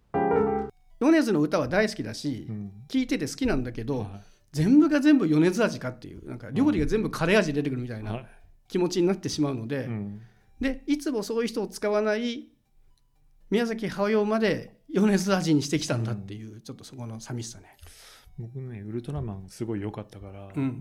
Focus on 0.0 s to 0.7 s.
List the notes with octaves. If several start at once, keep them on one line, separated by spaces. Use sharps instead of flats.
C#3 F3 G#3 C#4 G4
A#4
C#2 A4
G4